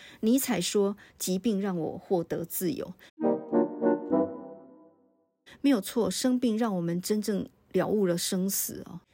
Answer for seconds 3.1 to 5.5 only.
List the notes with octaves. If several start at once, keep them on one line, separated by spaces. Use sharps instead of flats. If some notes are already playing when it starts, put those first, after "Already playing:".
C3 D#3 G3 A#3 D#4
D#3 F#3 A#3 D4 F4
D#3 F#3 A#3 D4 F4
G2 E3 G3 C4 D#4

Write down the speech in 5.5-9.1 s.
没有错，生病让我们真正了悟了生死哦。